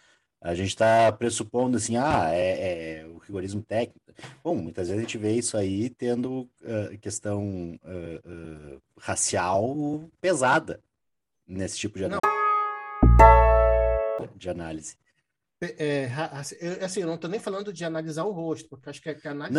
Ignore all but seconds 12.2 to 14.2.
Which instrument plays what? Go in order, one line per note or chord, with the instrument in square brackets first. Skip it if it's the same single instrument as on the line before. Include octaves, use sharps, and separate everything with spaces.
[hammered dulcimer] G#4 C#6
[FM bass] A#1
[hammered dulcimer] A4 C#5 E5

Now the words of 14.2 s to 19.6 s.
de análise. É, assim, eu não estou nem falando de analisar o rosto, porque acho que a análise.